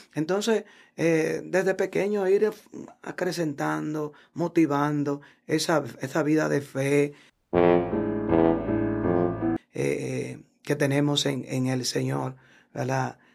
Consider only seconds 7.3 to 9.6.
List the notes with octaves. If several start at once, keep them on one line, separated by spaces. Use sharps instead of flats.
A1 F2
A2 G#3 D4
A1 E2
A2 G#3 D4
A1 F2
E3 B3 E4